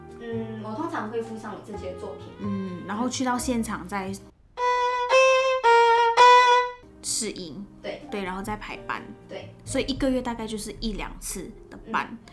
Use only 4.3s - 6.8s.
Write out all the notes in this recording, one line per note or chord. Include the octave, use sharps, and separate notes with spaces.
B4
C5
A#4
B4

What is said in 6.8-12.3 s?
试音，对对，然后再排班，对所以一个月大概就是一两次的班，